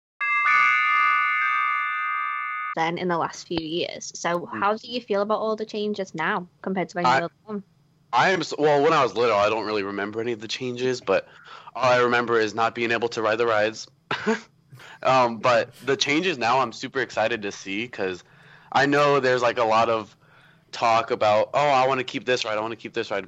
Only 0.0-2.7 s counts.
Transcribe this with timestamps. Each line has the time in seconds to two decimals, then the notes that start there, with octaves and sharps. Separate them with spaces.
0.21 D6 G#6 C7 E7
0.45 D6 D#6 F#6 A6 C#7 D7
1.42 G6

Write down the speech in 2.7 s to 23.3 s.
then in the last few years. So how do you feel about all the changes now compared to when you were little? I am well. When I was little, I don't really remember any of the changes, but all I remember is not being able to ride the rides. um, but the changes now, I'm super excited to see because I know there's like a lot of talk about, oh, I want to keep this ride, I want to keep this ride,